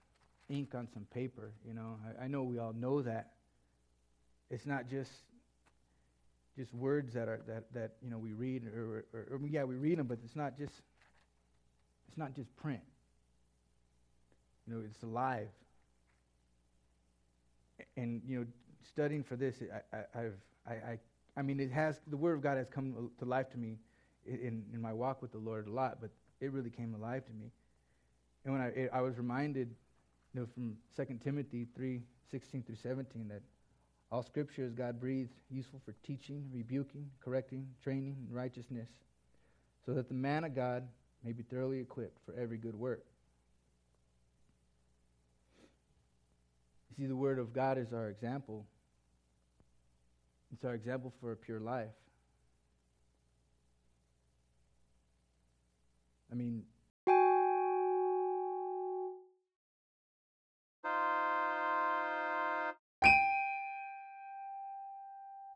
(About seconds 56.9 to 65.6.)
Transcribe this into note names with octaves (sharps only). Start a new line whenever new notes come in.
F#4 G5 G#5
D#4 F4 C5
G5 D7 D#7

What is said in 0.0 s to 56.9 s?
ink on some paper, you know. I, I know we all know that. It's not just just words that are that, that you know we read or, or, or yeah we read them, but it's not just it's not just print. You know, it's alive. And you know, studying for this, I, I, I've I, I I mean, it has the Word of God has come to life to me in, in my walk with the Lord a lot, but it really came alive to me. And when I, I was reminded, you know, from 2 Timothy 3, 16 through 17, that all scripture is God breathed, useful for teaching, rebuking, correcting, training in righteousness, so that the man of God may be thoroughly equipped for every good work. You see, the Word of God is our example. It's our example for a pure life. I mean,